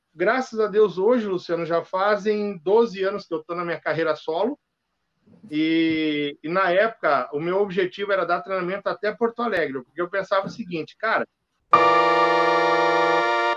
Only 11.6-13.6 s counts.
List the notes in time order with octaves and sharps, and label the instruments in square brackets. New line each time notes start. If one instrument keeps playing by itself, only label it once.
[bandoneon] E3 [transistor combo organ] F4 A#4 D5 [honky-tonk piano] D6